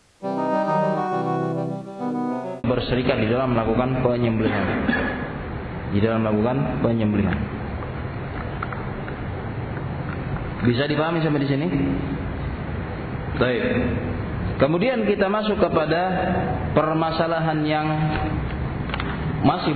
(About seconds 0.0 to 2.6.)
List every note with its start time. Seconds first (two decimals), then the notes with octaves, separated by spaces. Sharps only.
0.23 C3 E3 G3
0.37 D#4
0.52 G3
0.67 D#3 F#3 D#4
0.82 G3
0.96 F#4
1.11 C3 E3 G3
1.25 F#4
1.40 G3
1.55 G3
1.70 G3
1.85 G3
1.99 B2 D#3 B3
2.13 B3
2.28 C3
2.43 F#3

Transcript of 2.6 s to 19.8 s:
berserikat di dalam melakukan penyembelihan. Di dalam melakukan penyembelihan. Bisa dipahami sampai di sini? Baik. Kemudian kita masuk kepada permasalahan yang masih